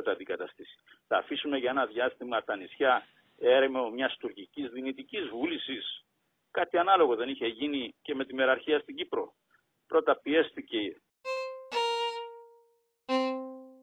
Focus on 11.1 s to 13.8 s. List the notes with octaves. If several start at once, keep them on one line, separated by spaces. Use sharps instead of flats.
C5
A#4
C4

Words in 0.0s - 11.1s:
τα αντικαταστήσει. Θα αφήσουμε για ένα διάστημα τα νησιά έρεμο μιας τουρκικής δυνητικής βούλησης. Κάτι ανάλογο δεν είχε γίνει και με τη μεραρχία στην Κύπρο. Πρώτα πιέστηκε